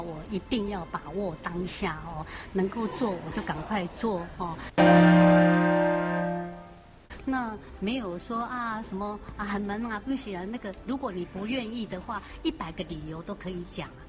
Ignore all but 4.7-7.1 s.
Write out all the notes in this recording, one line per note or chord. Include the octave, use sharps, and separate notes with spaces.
F3 D#4 D5 F5 G5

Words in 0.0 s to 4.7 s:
我一定要把握当下哦，能够做我就赶快做哦。